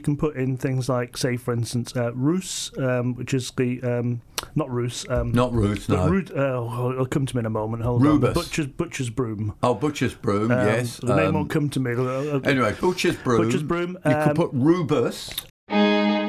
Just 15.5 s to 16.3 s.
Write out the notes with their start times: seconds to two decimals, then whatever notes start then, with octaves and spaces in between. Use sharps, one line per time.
15.69 G#3 D#4 G#4